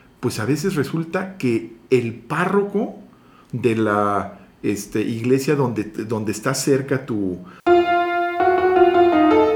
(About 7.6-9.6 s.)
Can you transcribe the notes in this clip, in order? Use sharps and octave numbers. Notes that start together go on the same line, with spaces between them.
F4
F#4
F#4
F4
F4
D#4
A4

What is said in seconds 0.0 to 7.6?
pues a veces resulta que el párroco de la este, iglesia donde, donde está cerca tu,